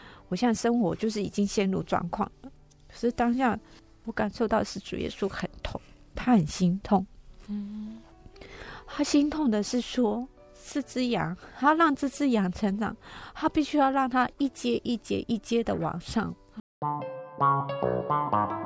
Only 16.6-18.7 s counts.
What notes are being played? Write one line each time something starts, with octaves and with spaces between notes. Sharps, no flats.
D3
C5
C#3
C#5
B1
D3
G#2
E4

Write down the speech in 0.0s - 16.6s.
我现在生活就是已经陷入状况了。可是当下。我感受到是主耶稣很痛，他很心痛。嗯，他心痛的是说，这只羊，他让这只羊成长，他必须要让它一阶一阶一阶的往上，